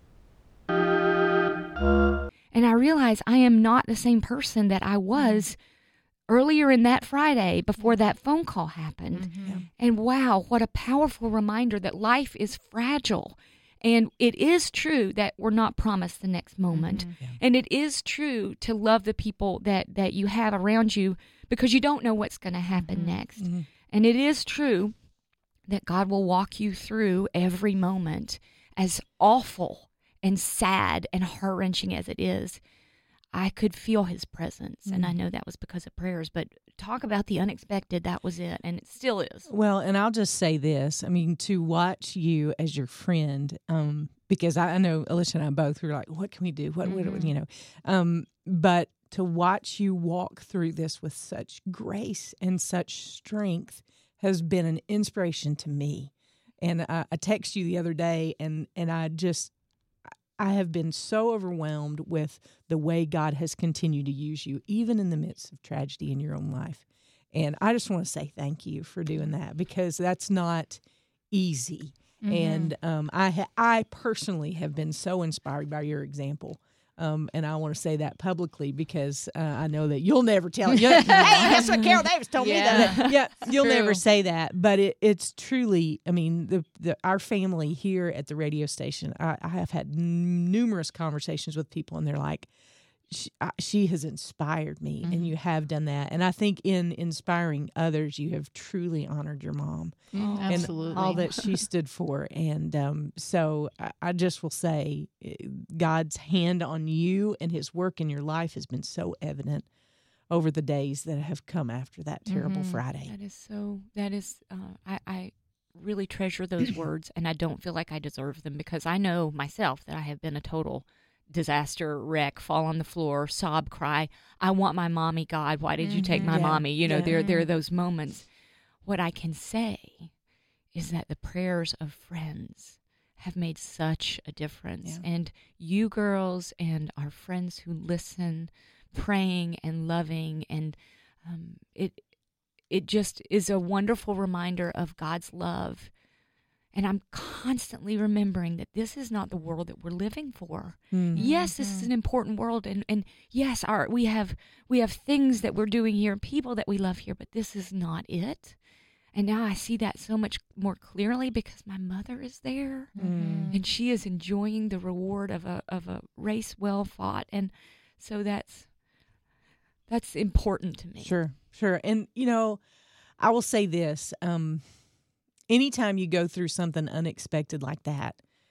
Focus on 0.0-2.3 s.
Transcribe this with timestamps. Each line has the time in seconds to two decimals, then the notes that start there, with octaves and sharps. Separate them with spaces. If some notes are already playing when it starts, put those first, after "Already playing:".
0.69 F3 D#4 G4
1.76 C#2 F5